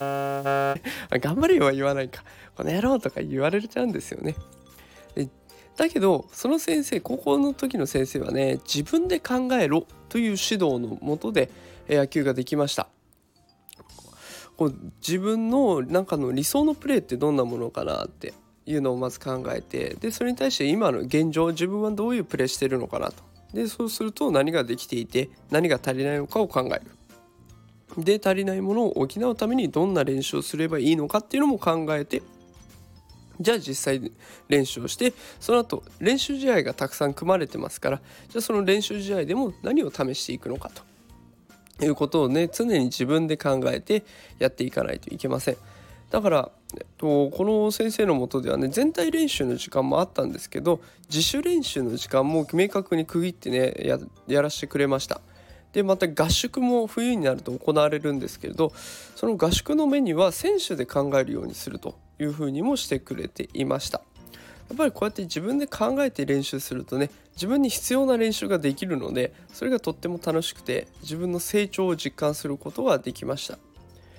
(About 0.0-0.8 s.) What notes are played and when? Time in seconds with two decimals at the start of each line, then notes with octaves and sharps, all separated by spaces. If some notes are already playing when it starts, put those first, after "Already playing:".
Already playing: C#3
0.45 C#3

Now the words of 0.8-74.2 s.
頑張れよは言わないか「この野郎!」とか言われちゃうんですよねだけどその先生高校の時の先生はね自分で考えろという指導のもとで野球ができました。こう自分の中の理想のプレーってどんなものかなっていうのをまず考えてでそれに対して今の現状自分はどういうプレーしてるのかなと。でそうすると何ができていて何が足りないのかを考える。で足りないものを補うためにどんな練習をすればいいのかっていうのも考えてじゃあ実際練習をしてその後練習試合がたくさん組まれてますからじゃあその練習試合でも何を試していくのかということをね常に自分で考えてやっていかないといけません。だから、えっと、この先生のもとではね全体練習の時間もあったんですけど自主練習の時間も明確に区切ってねややらせてくれました。でまた合宿も冬になると行われるんですけれどその合宿の目には選手で考えるようにするというふうにもしてくれていました。やっぱりこうやって自分で考えて練習するとね自分に必要な練習ができるのでそれがとっても楽しくて自分の成長を実感することができました。